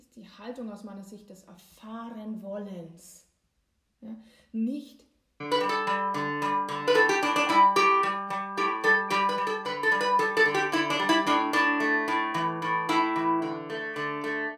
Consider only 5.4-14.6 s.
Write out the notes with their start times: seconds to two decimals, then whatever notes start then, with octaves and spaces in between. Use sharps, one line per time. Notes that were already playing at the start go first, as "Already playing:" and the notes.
Already playing: D3
5.52 B4
5.61 G3
5.69 A4
5.87 G3
6.14 D3
6.42 G3
6.69 D3
6.88 B4
6.95 A2 A4
7.09 G4
7.22 A2 D4
7.36 D4
7.49 G3 E4
7.76 A2 G4
8.03 G3
8.30 G3
8.57 A2 G4
8.84 G3 A4
9.10 G3 G4
9.29 B4
9.38 G3
9.47 A4
9.65 D3 B4
9.83 A4
9.92 G3
10.01 B4
10.19 G3 A4
10.37 A4
10.45 D3
10.54 G4
10.72 D3 E4
10.90 D4
10.99 G3
11.09 E4
11.27 A2 D4
11.53 A2 D4
11.80 A3
12.08 A2
12.34 E3
12.62 A2
12.89 A2 E4
13.16 E3
13.42 D3
13.70 A3
13.96 D3
14.24 A3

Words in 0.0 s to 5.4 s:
ist die Haltung aus meiner Sicht des Erfahrenwollens. Ja? Nicht